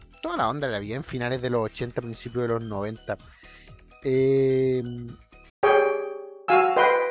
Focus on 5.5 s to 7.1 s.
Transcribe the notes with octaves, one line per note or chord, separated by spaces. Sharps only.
G4 G#4 C#5 G5
F#4 F5 G#5 E6
B4 D#5 G5 C6